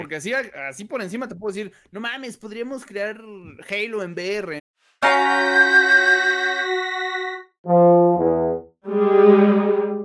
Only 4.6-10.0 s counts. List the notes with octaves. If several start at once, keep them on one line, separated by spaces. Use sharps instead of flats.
C#4 F4 F#4 A#5 G6 A#6 B6
F3
E2
G3 G#3